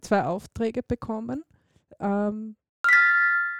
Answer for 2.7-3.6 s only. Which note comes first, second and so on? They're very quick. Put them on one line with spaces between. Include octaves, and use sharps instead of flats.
F6 B6 A6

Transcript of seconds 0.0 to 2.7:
zwei Aufträge bekommen. Ähm,